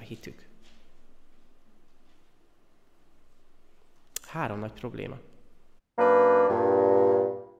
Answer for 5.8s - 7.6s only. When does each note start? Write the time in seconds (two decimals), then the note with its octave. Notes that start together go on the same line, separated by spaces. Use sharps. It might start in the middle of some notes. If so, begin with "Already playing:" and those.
5.99 F#2 A#3 D4 B4
6.50 G2 A#2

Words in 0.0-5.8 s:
a hitük. Három nagy probléma.